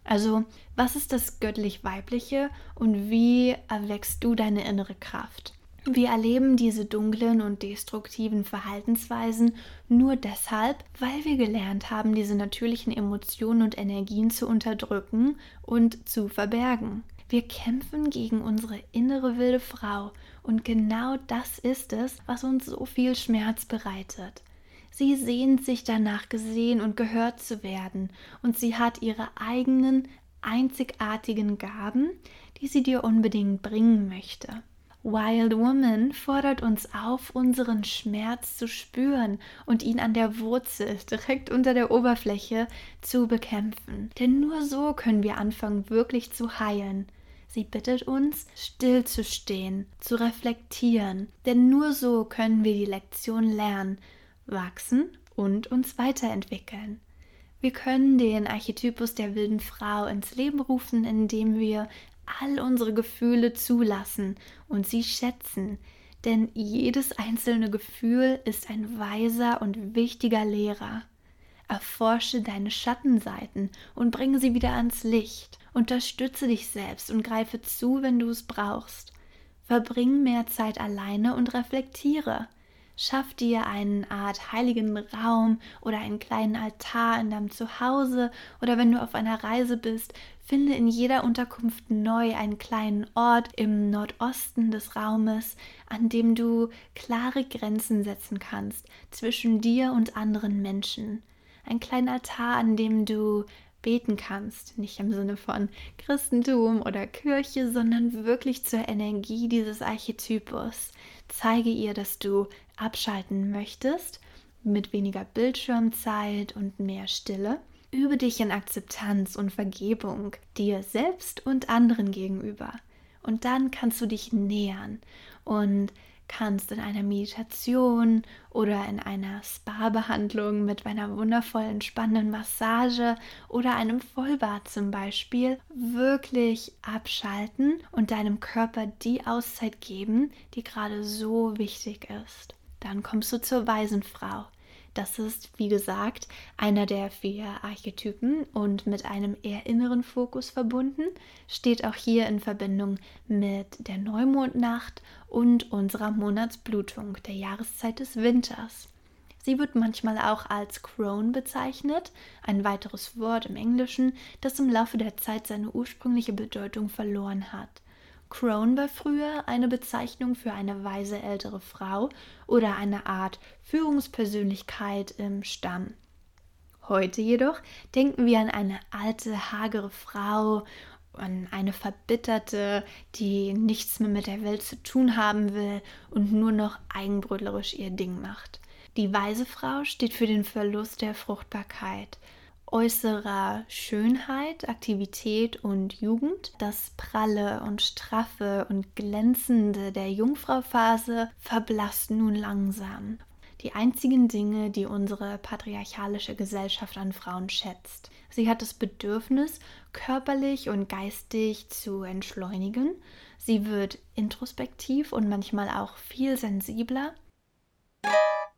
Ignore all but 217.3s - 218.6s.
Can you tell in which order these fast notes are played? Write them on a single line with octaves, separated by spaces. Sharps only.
G#5 D5 B5 D#5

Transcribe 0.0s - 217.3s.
Also, was ist das göttlich-weibliche und wie erwächst du deine innere Kraft? Wir erleben diese dunklen und destruktiven Verhaltensweisen nur deshalb, weil wir gelernt haben, diese natürlichen Emotionen und Energien zu unterdrücken und zu verbergen. Wir kämpfen gegen unsere innere wilde Frau und genau das ist es, was uns so viel Schmerz bereitet. Sie sehnt sich danach gesehen und gehört zu werden und sie hat ihre eigenen einzigartigen Gaben, die sie dir unbedingt bringen möchte. Wild Woman fordert uns auf, unseren Schmerz zu spüren und ihn an der Wurzel, direkt unter der Oberfläche, zu bekämpfen. Denn nur so können wir anfangen, wirklich zu heilen. Sie bittet uns, stillzustehen, zu reflektieren, denn nur so können wir die Lektion lernen, wachsen und uns weiterentwickeln. Wir können den Archetypus der wilden Frau ins Leben rufen, indem wir all unsere Gefühle zulassen und sie schätzen, denn jedes einzelne Gefühl ist ein weiser und wichtiger Lehrer. Erforsche deine Schattenseiten und bringe sie wieder ans Licht. Unterstütze dich selbst und greife zu, wenn du es brauchst. Verbring mehr Zeit alleine und reflektiere. Schaff dir eine Art heiligen Raum oder einen kleinen Altar in deinem Zuhause oder wenn du auf einer Reise bist, finde in jeder Unterkunft neu einen kleinen Ort im Nordosten des Raumes, an dem du klare Grenzen setzen kannst zwischen dir und anderen Menschen. Ein kleiner Altar, an dem du beten kannst, nicht im Sinne von Christentum oder Kirche, sondern wirklich zur Energie dieses Archetypus. Zeige ihr, dass du abschalten möchtest, mit weniger Bildschirmzeit und mehr Stille. Übe dich in Akzeptanz und Vergebung dir selbst und anderen gegenüber. Und dann kannst du dich nähern und kannst in einer Meditation oder in einer Spa-Behandlung mit einer wundervollen, spannenden Massage oder einem Vollbad zum Beispiel wirklich abschalten und deinem Körper die Auszeit geben, die gerade so wichtig ist. Dann kommst du zur weisen Frau. Das ist, wie gesagt, einer der vier Archetypen und mit einem eher inneren Fokus verbunden, steht auch hier in Verbindung mit der Neumondnacht und unserer Monatsblutung, der Jahreszeit des Winters. Sie wird manchmal auch als Crone bezeichnet, ein weiteres Wort im Englischen, das im Laufe der Zeit seine ursprüngliche Bedeutung verloren hat. Crone war früher eine Bezeichnung für eine weise ältere Frau oder eine Art Führungspersönlichkeit im Stamm. Heute jedoch denken wir an eine alte, hagere Frau, an eine Verbitterte, die nichts mehr mit der Welt zu tun haben will und nur noch eigenbrötlerisch ihr Ding macht. Die weise Frau steht für den Verlust der Fruchtbarkeit, äußerer Schönheit, Aktivität und Jugend. Das pralle und straffe und glänzende der Jungfrauphase verblasst nun langsam. Die einzigen Dinge, die unsere patriarchalische Gesellschaft an Frauen schätzt. Sie hat das Bedürfnis, körperlich und geistig zu entschleunigen. Sie wird introspektiv und manchmal auch viel sensibler.